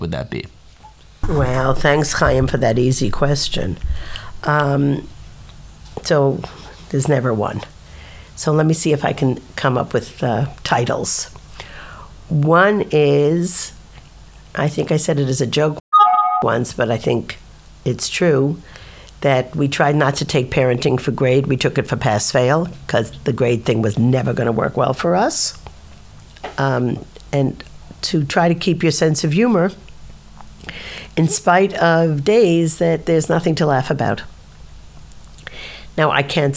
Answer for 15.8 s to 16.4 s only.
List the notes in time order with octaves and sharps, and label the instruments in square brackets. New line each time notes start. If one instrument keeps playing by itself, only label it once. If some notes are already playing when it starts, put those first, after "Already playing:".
[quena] D#6
G#5
F#5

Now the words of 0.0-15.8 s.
would that be? Well, thanks, Chaim, for that easy question. Um, so there's never one. So let me see if I can come up with uh, titles. One is, I think I said it as a joke